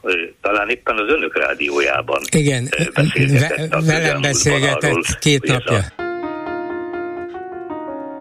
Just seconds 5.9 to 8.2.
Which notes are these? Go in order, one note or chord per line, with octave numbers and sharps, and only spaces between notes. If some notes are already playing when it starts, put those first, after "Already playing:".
F4
D#4
F4
F4
F4
F4
F#4
F4
D#4
C#4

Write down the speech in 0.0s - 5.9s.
talán éppen az önök rádiójában Igen, beszélgetett. velem beszélgetett arról, két napja.